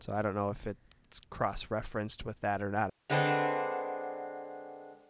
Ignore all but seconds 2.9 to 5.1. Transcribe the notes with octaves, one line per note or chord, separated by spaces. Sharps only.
D3 G#3 B3 C4 D4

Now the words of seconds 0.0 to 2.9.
So I don't know if it's cross-referenced with that or not.